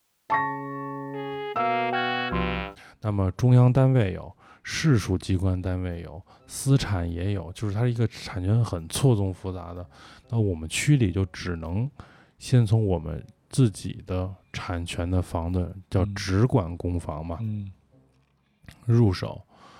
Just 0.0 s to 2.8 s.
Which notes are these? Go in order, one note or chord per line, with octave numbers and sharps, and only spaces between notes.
C#3 A5 C#6 A#6
G#4
B2 A#3 F5 E6
F#4 G5 F6 G#6
C2 G2 F3 C6